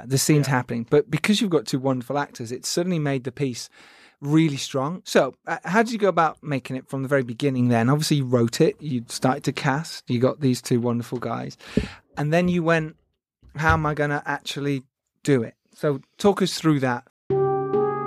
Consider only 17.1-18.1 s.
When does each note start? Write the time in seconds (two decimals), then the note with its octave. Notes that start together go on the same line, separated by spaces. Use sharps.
17.30 C#3 G4
17.73 A#3 G#4